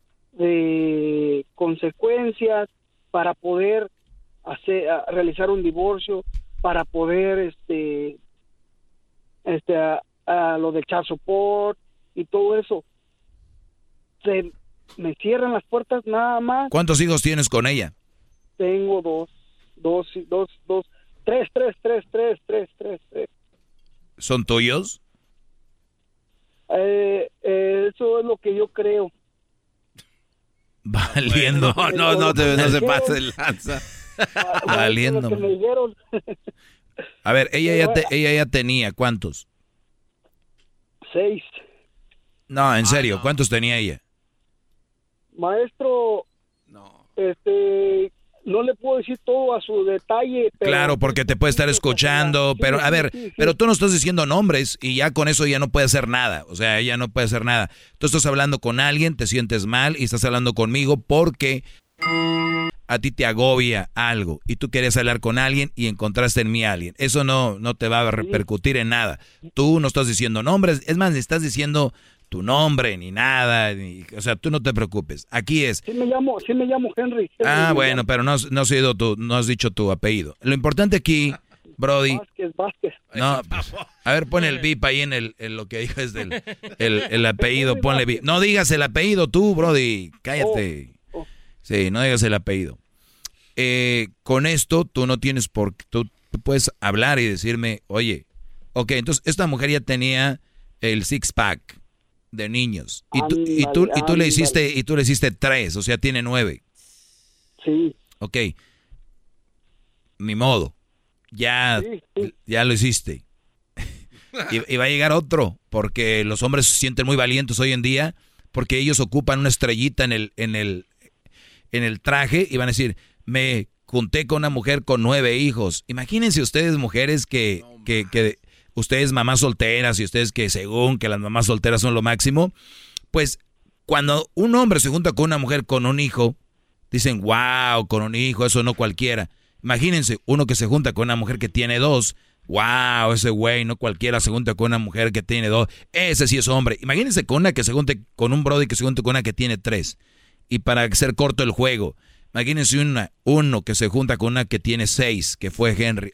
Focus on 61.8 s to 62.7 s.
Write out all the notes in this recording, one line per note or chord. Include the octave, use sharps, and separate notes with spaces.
E3 D#6 C7